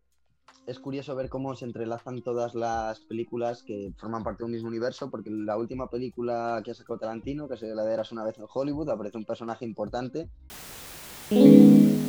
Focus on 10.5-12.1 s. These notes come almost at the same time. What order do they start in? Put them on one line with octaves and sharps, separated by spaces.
G#3 B3 C#4 D#3